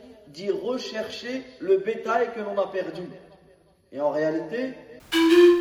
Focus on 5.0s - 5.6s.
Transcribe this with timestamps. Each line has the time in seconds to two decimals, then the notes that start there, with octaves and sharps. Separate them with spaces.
5.13 E4
5.29 F4